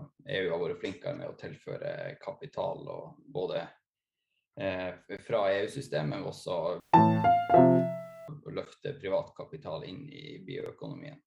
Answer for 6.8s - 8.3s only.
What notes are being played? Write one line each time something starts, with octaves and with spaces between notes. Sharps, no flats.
A2 E3 A5
F5
F5
C3 F3 E5